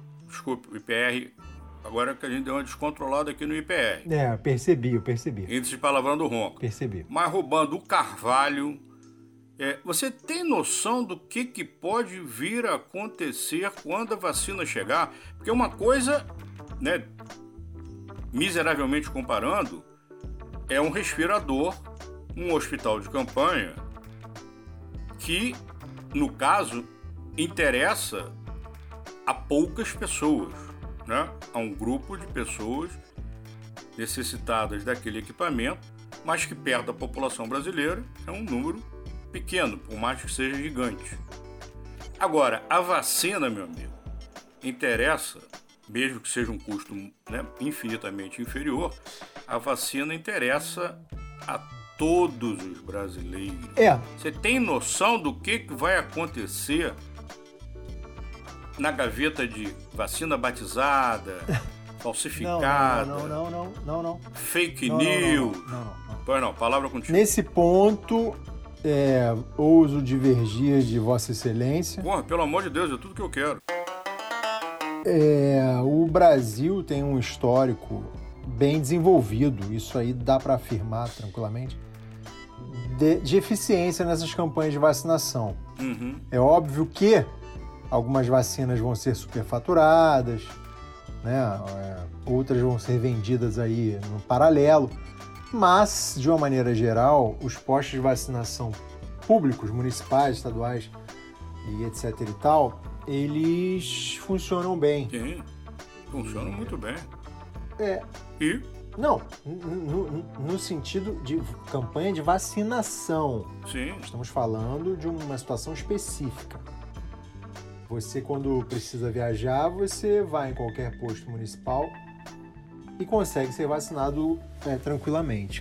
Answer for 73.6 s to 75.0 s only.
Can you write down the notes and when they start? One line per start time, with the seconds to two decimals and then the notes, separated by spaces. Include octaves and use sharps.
73.69 F3
73.87 F#3
74.06 G3
74.19 A3
74.31 A#3
74.43 A3
74.62 E3
74.81 D#3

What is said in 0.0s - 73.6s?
Desculpe, o IPR, agora que a gente deu uma descontrolada aqui no IPR. É, percebi, eu percebi. Índice de palavrão do ronco. Percebi. Mas roubando o carvalho. É, você tem noção do que, que pode vir a acontecer quando a vacina chegar? Porque uma coisa, né, miseravelmente comparando, é um respirador, um hospital de campanha, que, no caso, interessa a poucas pessoas, né? a um grupo de pessoas necessitadas daquele equipamento, mas que perto da população brasileira é um número pequeno, por mais que seja gigante. Agora, a vacina, meu amigo, interessa, mesmo que seja um custo né, infinitamente inferior, a vacina interessa a todos os brasileiros. É. Você tem noção do que, que vai acontecer na gaveta de vacina batizada, falsificada, Não, não, não, não, não, fake Não, não, não, news? não, não, Pois não, palavra contigo. Nesse ponto, é, ouso divergir de Vossa Excelência. Porra, pelo amor de Deus, é tudo que eu quero.